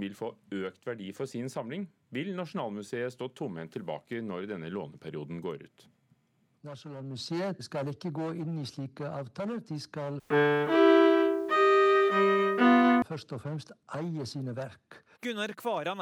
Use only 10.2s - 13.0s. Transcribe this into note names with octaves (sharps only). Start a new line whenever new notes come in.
D3
E4 G4
G4 D#5
G3 D#5
B3 F4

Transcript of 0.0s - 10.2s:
vil få økt verdi for sin samling, vil Nasjonalmuseet stå tomhendt tilbake når denne låneperioden går ut. Nasjonalmuseet skal ikke gå inn i slike avtaler, de skal